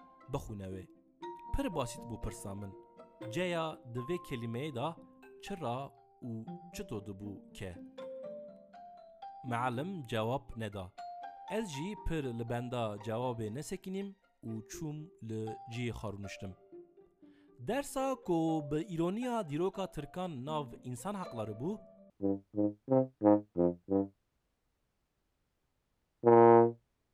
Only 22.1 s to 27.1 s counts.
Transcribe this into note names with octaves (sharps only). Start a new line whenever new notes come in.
G2
G#2
C3
G#2
F2
G2
A#2